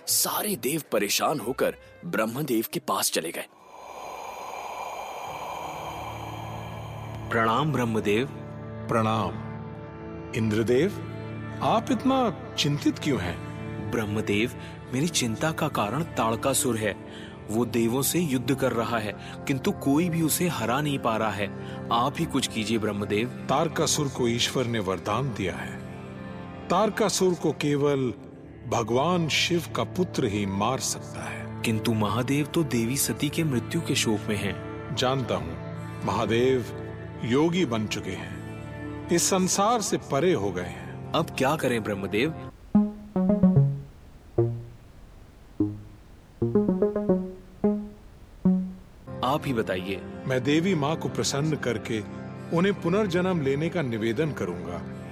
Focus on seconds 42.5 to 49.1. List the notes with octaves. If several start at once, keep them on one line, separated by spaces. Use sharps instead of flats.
G#3
F#3
G#3
F#3
C#3
A#2
G#2
A#2
G#3
F#3
G#3
G#3
F#3
G#3
F#3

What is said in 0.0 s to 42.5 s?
सारे देव परेशान होकर ब्रह्मदेव के पास चले गए। प्रणाम ब्रह्मदेव। प्रणाम। इंद्रदेव आप इतना चिंतित क्यों हैं? ब्रह्मदेव मेरी चिंता का कारण ताड़कासुर है। वो देवों से युद्ध कर रहा है किंतु कोई भी उसे हरा नहीं पा रहा है। आप ही कुछ कीजिए ब्रह्मदेव। तारकासुर को ईश्वर ने वरदान दिया है। तारकासुर को केवल भगवान शिव का पुत्र ही मार सकता है। किंतु महादेव तो देवी सती के मृत्यु के शोक में हैं। जानता हूँ महादेव योगी बन चुके हैं। इस संसार से परे हो गए हैं। अब क्या करें ब्रह्मदेव?